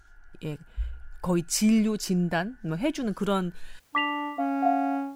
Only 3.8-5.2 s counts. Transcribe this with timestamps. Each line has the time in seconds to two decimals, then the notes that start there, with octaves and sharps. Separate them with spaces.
3.95 D4 D6 B6 F7
4.38 C#4 F5
4.62 F5 F#5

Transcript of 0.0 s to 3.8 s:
예 거의 진료 진단 뭐 해주는 그런